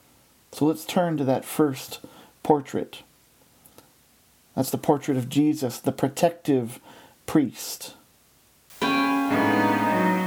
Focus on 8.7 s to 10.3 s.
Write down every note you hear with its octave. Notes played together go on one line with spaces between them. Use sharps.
C#4 F5 G5 B5 G6
A2 G#3 B3 D4 D#4
F#3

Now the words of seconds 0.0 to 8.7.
So let's turn to that first portrait. That's the portrait of Jesus, the protective priest.